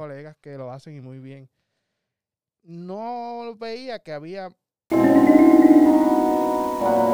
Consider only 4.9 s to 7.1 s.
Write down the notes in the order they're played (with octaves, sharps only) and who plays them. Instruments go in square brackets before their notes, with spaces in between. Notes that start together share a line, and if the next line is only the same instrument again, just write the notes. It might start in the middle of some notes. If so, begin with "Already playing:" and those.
[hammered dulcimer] B2 G#3 C4 [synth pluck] E4
[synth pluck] C#4
D4
D#4
E4
D4
[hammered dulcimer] B3 D#4 F#4
A#2 F#3 B3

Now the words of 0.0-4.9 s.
colegas que lo hacen y muy bien. No veía que había